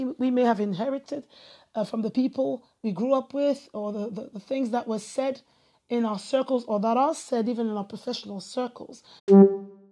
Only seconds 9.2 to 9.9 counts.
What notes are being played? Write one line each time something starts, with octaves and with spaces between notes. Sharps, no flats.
G3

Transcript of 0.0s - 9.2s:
we may have inherited uh, from the people we grew up with or the, the, the things that were said in our circles or that are said even in our professional circles.